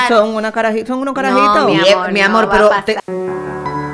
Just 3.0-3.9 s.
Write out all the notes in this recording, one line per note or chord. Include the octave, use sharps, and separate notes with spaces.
F#3
D2
D2
D3 B5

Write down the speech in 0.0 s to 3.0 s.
son, una caraji- son unos carajitos. No, mi amor, mi no amor, pero.